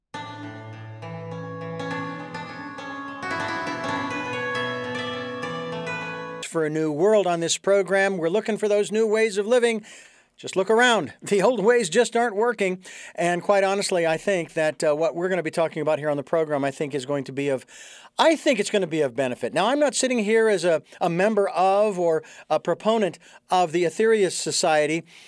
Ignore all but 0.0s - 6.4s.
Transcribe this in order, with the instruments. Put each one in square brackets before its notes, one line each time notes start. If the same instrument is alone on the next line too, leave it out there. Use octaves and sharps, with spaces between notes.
[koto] A2 D4
A2
A2
E3
C#4
E3
C#4
B2 D4
G#3
D4
C#4
G#3 C#4
G#3
F#4
E4
G#3 D4
E4
B2 E4
C#4 D4
B2
B4
B2
C#5
B2 E5
B2
D5 E5
C#4
E3 D5
A3
B4
C#4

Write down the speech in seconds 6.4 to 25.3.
for a new world on this program. We're looking for those new ways of living just look around. The old ways just aren't working. And quite honestly, I think that uh, what we're going to be talking about here on the program, I think, is going to be of, I think it's going to be of benefit. Now, I'm not sitting here as a, a member of or a proponent of the Aetherius Society.